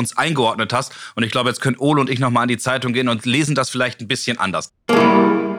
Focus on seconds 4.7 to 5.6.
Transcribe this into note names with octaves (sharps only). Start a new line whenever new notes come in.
G3 G#3 A#3 E4